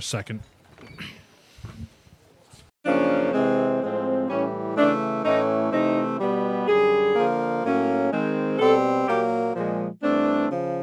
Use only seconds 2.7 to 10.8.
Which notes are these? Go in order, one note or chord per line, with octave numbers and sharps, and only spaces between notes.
F#2 C#3 F3 A#3 C#4 D4
C3 E3 G#3 C4
A2 F3 G#3 C4
A2 E3 G3 C#4
C#3 E3 A3 D4
A2 E3 A3 C#4 D#4
C3 E3 A3 C4 D#4
B2 G3 B3
F#2 D3 G3 G#4
D3 F3 A#3
A2 F#3 A#3 C#4
D#3 G#3 C4
B2 G3 C4 A4
A#2 F#3 A#3 G4
A#2 F3 G#3
G2 E3 A3 C4 D4
C#3 F3